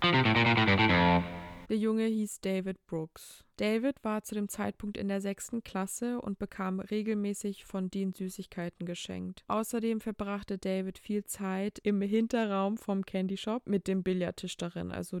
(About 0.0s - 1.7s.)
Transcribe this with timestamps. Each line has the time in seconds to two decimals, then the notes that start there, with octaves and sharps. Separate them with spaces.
0.04 F3
0.14 C3
0.25 A2
0.36 A#2
0.46 A#2
0.57 A2
0.68 G2
0.79 A2
0.89 F2